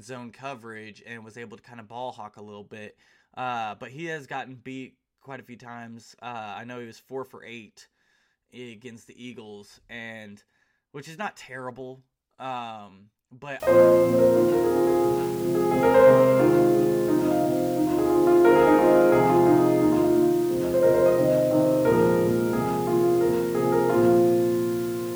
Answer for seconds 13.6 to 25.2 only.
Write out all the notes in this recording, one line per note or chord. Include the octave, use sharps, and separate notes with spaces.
D#5
A#2 F3 C4 C5
A#2 F3 C4
C5
A#4
D#3 C4 F4
A#4
G#4
D#3 C4
F4
G#4
C3 F3 G#3
C3 F3 G#3
G#4
C3 G#3 C4 G#4
A#4
C5
C3 G#3 C4
D#3 G#3 C4 F4
D#3 G#3 C4
C3 F3 C4 D#4
D#4
F5
C3 F3 C4
D#3 C4 D#4
F4
G#4
D#3 C4 F4
F4
D#3 G#3 C4 A#4
G#4
D#4
D#3 G#3 C4 F4
C3 F3 G#3 G#4
F4
C3 F3 G#3 D#4
D#3 A#3 D#4
F4
F4
D#3 A#3
C3 F3 G#3 C4
D#5
C5
C3 F3 G#3 C4 A#4
C5
D#5
C3 D#3 C4
C3 D#3 C4
A#2 F3 G#3 A#4
A#2 F3 G#3
C3 F3 A#3 G#4
C3 F3 A#3 F4
C3 F3 A#3 A#4
C3 F3 A#3 G#4
A#4
A#2 F3 C4 F4